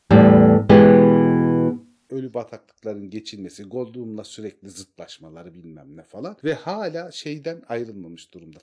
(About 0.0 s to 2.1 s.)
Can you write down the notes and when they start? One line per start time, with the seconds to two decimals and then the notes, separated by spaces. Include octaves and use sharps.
0.10 E2 A2 G3
0.69 B2 E3 G#3 B3 G4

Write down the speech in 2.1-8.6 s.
Ölü bataklıkların geçilmesi, Gollum'la sürekli zıtlaşmaları bilmem ne falan. Ve hala şeyden ayrılmamış durumda.